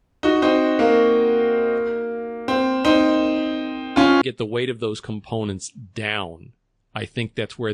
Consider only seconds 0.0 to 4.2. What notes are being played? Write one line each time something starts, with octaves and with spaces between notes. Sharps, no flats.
D#4 F#4
C4 D#4
A#3
C4
C4 D#4
C#4 F4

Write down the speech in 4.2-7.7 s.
get the weight of those components down, I think that's where